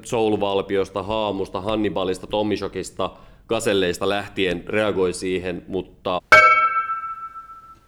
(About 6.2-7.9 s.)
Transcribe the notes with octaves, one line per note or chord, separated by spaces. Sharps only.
E6 G6 C#7